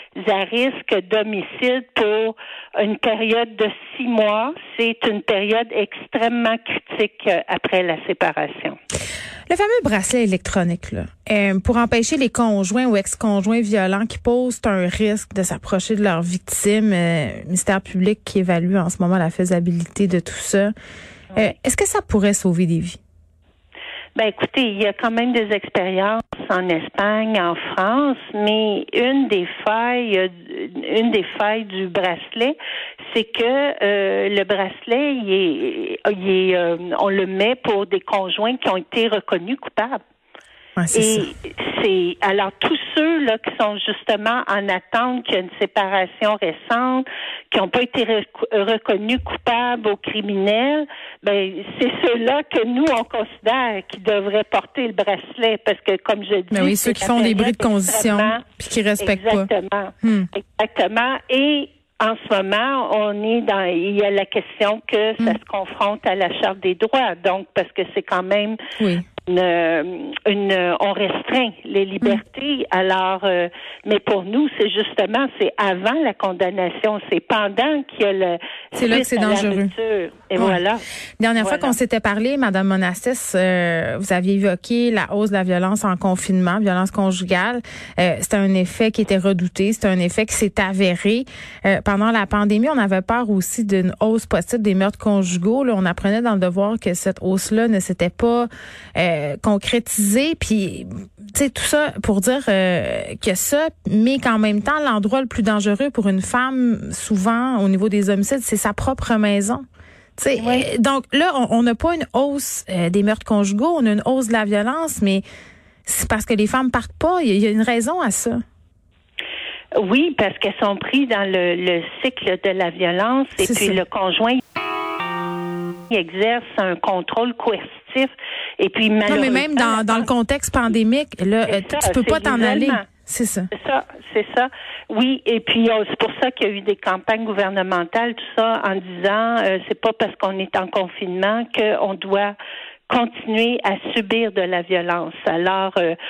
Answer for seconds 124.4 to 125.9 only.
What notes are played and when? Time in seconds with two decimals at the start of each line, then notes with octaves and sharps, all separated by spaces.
124.56 E4 F#4 G#4
125.00 F3 G5 A#5 D6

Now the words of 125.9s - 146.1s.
exerce un contrôle coercitif et puis Non, mais même dans, dans le contexte pandémique, là, euh, tu peux pas t'en aller. C'est ça. C'est ça, c'est ça. Oui, et puis euh, c'est pour ça qu'il y a eu des campagnes gouvernementales, tout ça, en disant euh, c'est pas parce qu'on est en confinement qu'on doit continuer à subir de la violence. Alors, euh,